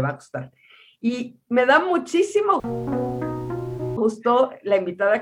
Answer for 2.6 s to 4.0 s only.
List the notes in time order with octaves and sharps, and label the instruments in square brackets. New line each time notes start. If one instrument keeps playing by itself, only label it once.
[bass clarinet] B2 [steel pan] A#3
[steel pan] C#4
B3
D#4
F4
[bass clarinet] B2 [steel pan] D#4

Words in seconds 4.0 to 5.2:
gusto la invitada